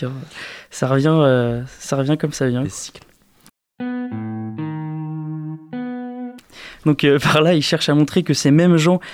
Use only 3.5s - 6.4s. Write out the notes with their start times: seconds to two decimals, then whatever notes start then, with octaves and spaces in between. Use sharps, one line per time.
3.80 B3
4.12 A2
4.58 D#3
5.73 B3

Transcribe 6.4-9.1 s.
Donc euh, par là, il cherche à montrer que ces mêmes gens